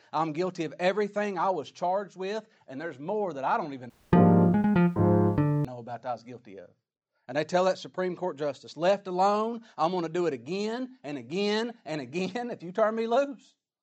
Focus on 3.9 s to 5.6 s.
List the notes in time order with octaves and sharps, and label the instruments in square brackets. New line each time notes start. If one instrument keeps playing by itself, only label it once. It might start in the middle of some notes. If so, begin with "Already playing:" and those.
[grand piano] G#2 G3 A#3 D4 F4 [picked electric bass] F3
[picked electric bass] G#3
G#3
F3
[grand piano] G#2 F3 G#3
[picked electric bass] D3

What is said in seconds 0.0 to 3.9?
I'm guilty of everything I was charged with, and there's more that I don't even